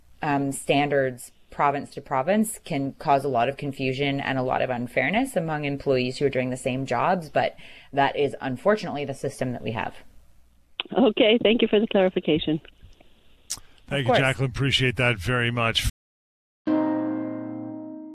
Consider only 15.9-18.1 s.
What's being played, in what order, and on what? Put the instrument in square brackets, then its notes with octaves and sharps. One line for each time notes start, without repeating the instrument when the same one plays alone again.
[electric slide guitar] A#2 C4 [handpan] D#4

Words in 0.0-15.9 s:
um, standards province to province can cause a lot of confusion and a lot of unfairness among employees who are doing the same jobs, but that is unfortunately the system that we have. Okay, thank you for the clarification. Thank you, Jacqueline. Appreciate that very much.